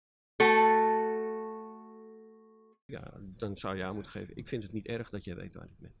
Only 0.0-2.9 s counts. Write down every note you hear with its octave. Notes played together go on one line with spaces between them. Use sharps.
A3 F#4 A4